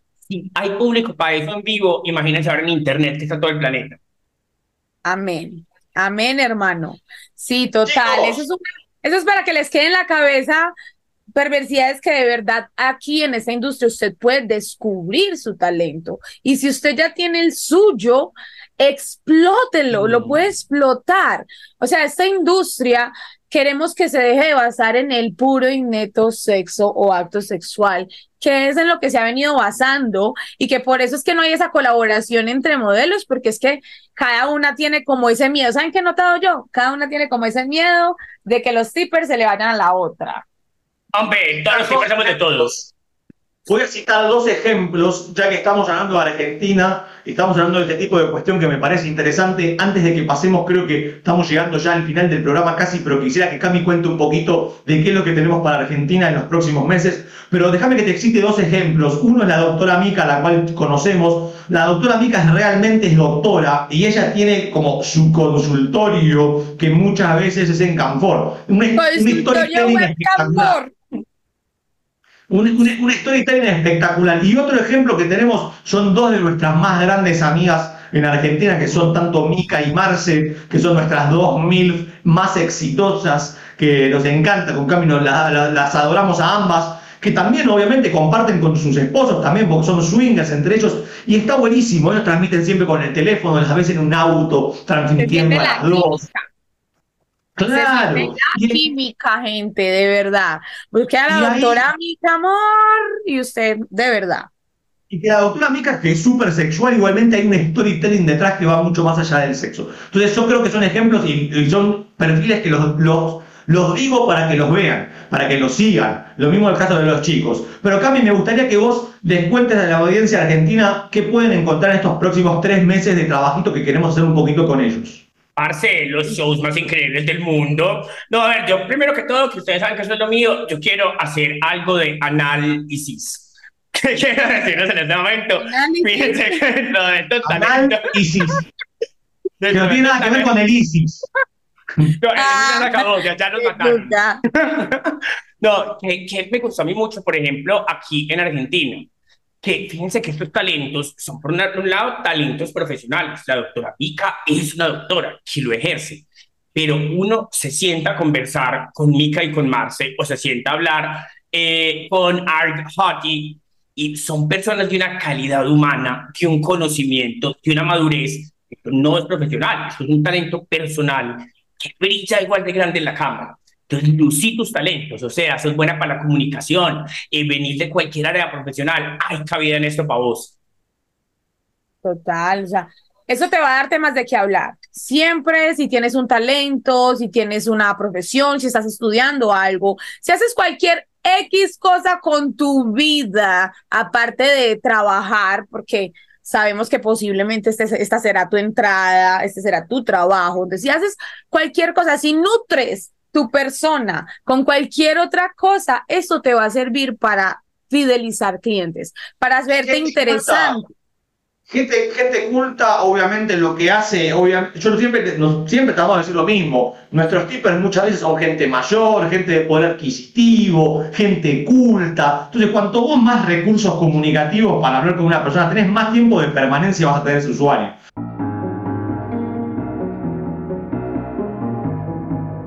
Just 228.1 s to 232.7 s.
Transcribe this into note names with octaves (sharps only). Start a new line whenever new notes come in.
A#1
G#2
F#3
G#2
B1
A#3
A#3
B1
F#3
E2
E2
F#3
B1
B1
G#3
A#2
G#1
E3
G#1